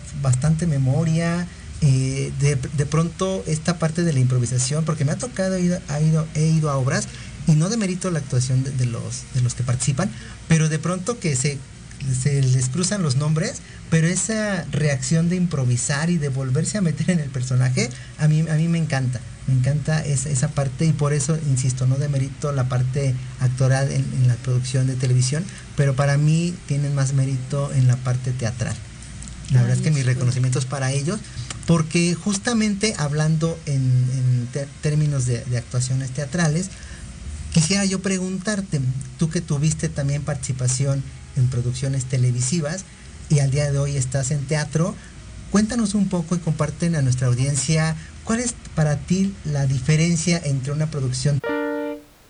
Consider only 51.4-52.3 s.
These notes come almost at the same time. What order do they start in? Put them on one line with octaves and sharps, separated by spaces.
A#4 D5 D4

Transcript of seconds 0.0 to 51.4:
bastante memoria, eh, de, pronto esta parte de la improvisación, porque me ha tocado, he ido, he ido a obras y no demerito la actuación de, los, de los que participan, pero de pronto que se, se les cruzan los nombres, pero esa reacción de improvisar y de volverse a meter en el personaje, a mí, a mí me encanta. Me encanta esa, esa parte y por eso, insisto, no demerito la parte actoral en, la producción de televisión, pero para mí tienen más mérito en la parte teatral. La verdad es que mis reconocimientos para ellos, porque justamente hablando en, términos de, de actuaciones teatrales, quisiera yo preguntarte, tú que tuviste también participación en producciones televisivas, y al día de hoy estás en teatro. Cuéntanos un poco y comparten a nuestra audiencia cuál es para ti la diferencia entre una producción